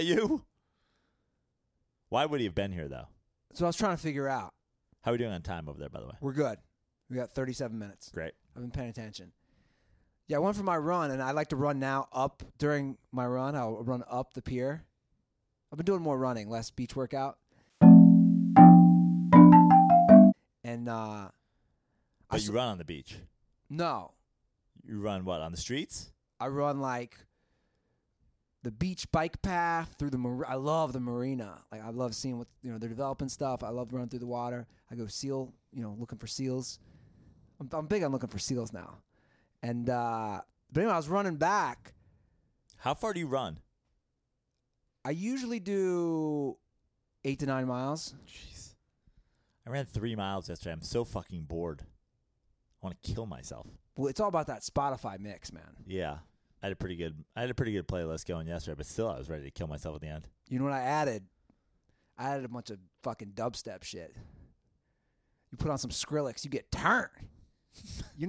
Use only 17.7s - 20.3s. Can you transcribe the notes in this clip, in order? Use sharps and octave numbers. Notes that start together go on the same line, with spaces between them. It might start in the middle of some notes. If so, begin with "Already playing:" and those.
F3 A3 C4
F3 B3 D4 G5
F3 B3 D4 B5
A5
G5
F5
G3 B3 D4 E5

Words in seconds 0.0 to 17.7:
you?" Why would he have been here though? So I was trying to figure out. How are we doing on time over there, by the way? We're good. We got 37 minutes. Great. I've been paying attention. Yeah, I went for my run, and I like to run now up during my run. I'll run up the pier. I've been doing more running, less beach workout.